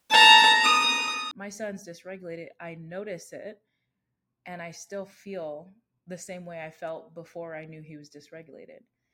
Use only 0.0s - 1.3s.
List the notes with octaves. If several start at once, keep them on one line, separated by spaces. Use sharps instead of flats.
A5 A#5
D#6